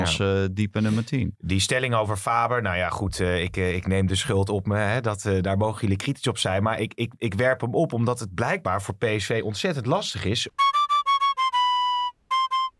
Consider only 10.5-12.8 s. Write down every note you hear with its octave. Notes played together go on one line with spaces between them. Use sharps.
C#6
D6
D6
C#6
C#6
C6
B5
C6
C6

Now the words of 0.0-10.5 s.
als eh, diepe nummer 10. Die stelling over Faber, nou ja, goed, eh, ik, ik neem de schuld op me. Hè, dat, eh, daar mogen jullie kritisch op zijn. Maar ik, ik, ik werp hem op omdat het blijkbaar voor PSV ontzettend lastig is